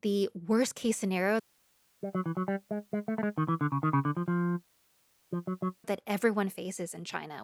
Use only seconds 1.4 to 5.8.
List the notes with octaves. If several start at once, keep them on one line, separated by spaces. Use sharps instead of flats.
G3
F#3
E3
F#3
G3
G#3
G#3
A3
A3
G#3
D#3
E3
D3
C#3
D#3
C#3
D3
F3
F3
F3
F#3
F#3